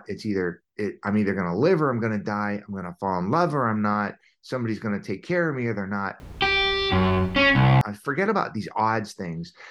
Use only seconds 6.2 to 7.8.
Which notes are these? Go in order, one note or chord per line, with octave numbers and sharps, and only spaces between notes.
G4
F#2
C#4
C2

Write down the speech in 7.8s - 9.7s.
I forget about these odds things,